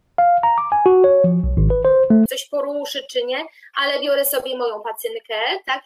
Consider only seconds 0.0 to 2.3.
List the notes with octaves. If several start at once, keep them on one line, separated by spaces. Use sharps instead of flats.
F5
A#5
D6
G#5
F#4
C#5
F3
B1
G#1
B4
C5
A3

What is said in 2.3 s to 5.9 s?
coś poruszy, czy nie, ale biorę sobie moją pacynkę, tak,